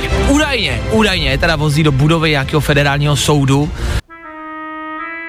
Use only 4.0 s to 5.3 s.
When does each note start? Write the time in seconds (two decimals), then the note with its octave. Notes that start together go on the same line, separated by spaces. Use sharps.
4.10 E4
4.25 D#4
4.99 E4